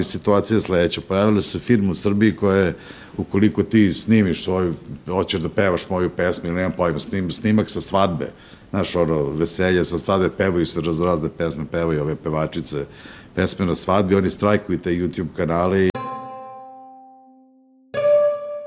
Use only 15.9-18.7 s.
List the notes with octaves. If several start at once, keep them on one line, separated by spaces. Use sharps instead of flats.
C4
C#5 D5